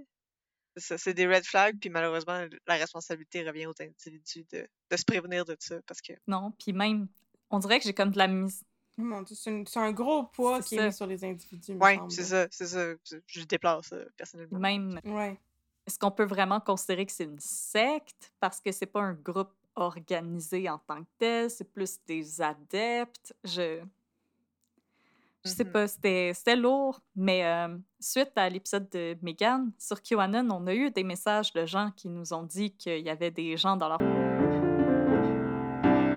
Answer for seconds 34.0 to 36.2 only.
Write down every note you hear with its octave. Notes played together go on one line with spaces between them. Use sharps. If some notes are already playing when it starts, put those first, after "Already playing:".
Already playing: C2 C3 G3 A3
C4
F2 D3 D4
F4
D4
C4
C4
C2 C3 A3
C2 C3 D4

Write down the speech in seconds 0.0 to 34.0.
c'est des red flags, puis malheureusement, la responsabilité revient aux individus de, de se prévenir de ça. Parce que... Non, puis même, on dirait que j'ai comme de la mise. Oh c'est un gros poids qui est mis sur les individus. Oui, c'est ça, c'est ça. Je le déplace, personnellement. Même. Ouais. Est-ce qu'on peut vraiment considérer que c'est une secte? Parce que c'est pas un groupe organisé en tant que tel, c'est plus des adeptes. Je. Je sais mm-hmm. pas, c'était lourd, mais euh, suite à l'épisode de Megan sur QAnon, on a eu des messages de gens qui nous ont dit qu'il y avait des gens dans leur